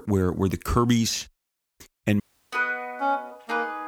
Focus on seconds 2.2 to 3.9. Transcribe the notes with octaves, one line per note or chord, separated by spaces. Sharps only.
B3 F#4 B4 D#5
C#4
A#3 D#4 G#4 B4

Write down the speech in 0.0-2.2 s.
where where the Kirby's and